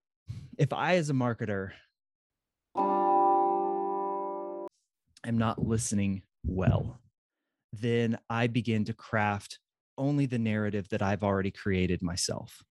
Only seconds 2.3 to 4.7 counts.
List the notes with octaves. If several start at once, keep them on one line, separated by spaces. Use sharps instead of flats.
F3 G3 D4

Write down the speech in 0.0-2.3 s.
If I, as a marketer,